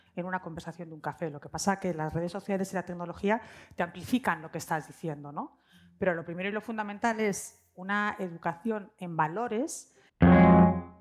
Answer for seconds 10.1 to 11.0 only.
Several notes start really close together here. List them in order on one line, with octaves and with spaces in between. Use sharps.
F2 F#3 G#3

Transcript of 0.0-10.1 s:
en una conversación de un café. Lo que pasa es que las redes sociales y la tecnología te amplifican lo que estás diciendo, ¿no? Pero lo primero y lo fundamental es una educación en valores